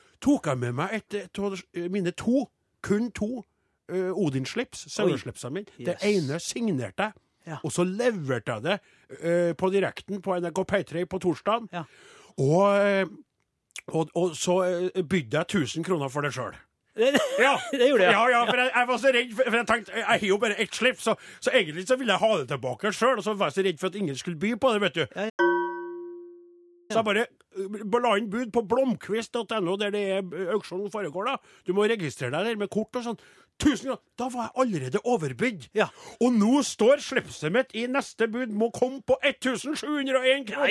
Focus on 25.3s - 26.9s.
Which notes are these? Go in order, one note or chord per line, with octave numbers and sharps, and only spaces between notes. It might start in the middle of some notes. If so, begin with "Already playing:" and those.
F4 C#5 C#6